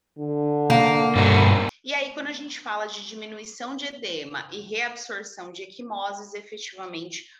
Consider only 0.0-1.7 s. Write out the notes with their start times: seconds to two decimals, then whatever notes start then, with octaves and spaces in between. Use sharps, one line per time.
0.19 D3
0.70 A#3
1.15 G2 B2 F#4